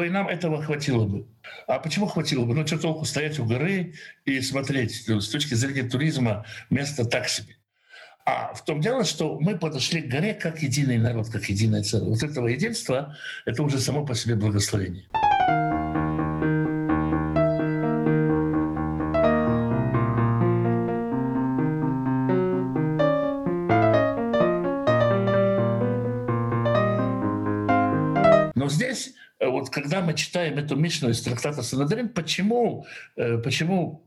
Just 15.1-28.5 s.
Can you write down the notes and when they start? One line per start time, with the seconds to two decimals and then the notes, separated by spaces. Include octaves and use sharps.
15.14 A5
15.23 G#5
15.31 G5
15.40 F#5
15.48 D#3 F5
15.71 D#2
15.95 D#2
16.19 D#2
16.42 D#3
16.65 D#3
16.89 D#2
17.12 D#2
17.36 D#3 E5
17.59 D#3
17.83 A#3
18.06 D#3
18.29 D#2
18.53 D#2
18.76 D#2
19.00 D#2
19.14 E5
19.23 A#3 D#5
19.47 A#2
19.71 C2
19.94 A#2
20.17 A#2
20.41 F3
20.65 A#3
20.88 A#3
21.12 C3
21.35 C3
21.58 D#3
21.82 C3
22.06 C3
22.29 F#3
22.53 C3
22.76 D#3
22.99 C#4 D5
23.23 C#4
23.46 F3
23.69 A2 F5
23.82 E5
23.93 C#4 D#5
24.17 A#3
24.33 D5
24.40 F3 D#5
24.64 C#4
24.87 A#2 D#5
25.00 D5
25.11 G3
25.27 D5
25.33 G3
25.58 A#2
25.81 B3
26.05 B3
26.28 A#2
26.52 A#2
26.65 D5
26.75 G3 D#5
26.99 C4
27.22 G#2
27.46 G#2
27.69 C4 F5
27.92 D#3
28.16 G3 F5
28.24 E5
28.32 D#5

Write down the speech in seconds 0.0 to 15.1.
и нам этого хватило бы. А почему хватило бы? Ну, что толку стоять у горы и смотреть? С точки зрения туризма место так себе. А в том дело, что мы подошли к горе как единый народ, как единое целое. Вот этого единства— это уже само по себе благословение.